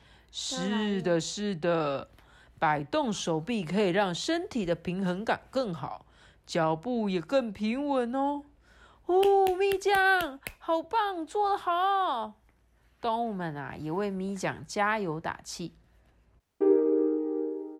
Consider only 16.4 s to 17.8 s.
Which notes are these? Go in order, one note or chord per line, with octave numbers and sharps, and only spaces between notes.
D#4 G4 G#4 A#4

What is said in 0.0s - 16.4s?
是的，是的，摆动手臂可以让身体的平衡感更好，脚步也更平稳哦。哦，咪酱，好棒，做得好！动物们啊，也为咪酱加油打气。